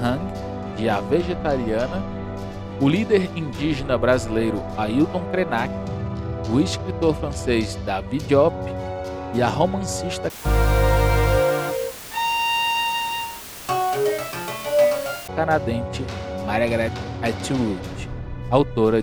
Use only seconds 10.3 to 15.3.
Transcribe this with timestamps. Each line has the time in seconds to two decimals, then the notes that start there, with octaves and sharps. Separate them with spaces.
10.45 G#1 D3 F4 A#4 C5
12.13 A#5
13.69 F#4
13.93 C#3
14.06 D#4
14.19 E4
14.33 F3
14.48 A3
14.65 D4
14.79 B3
14.91 C#4
15.06 F5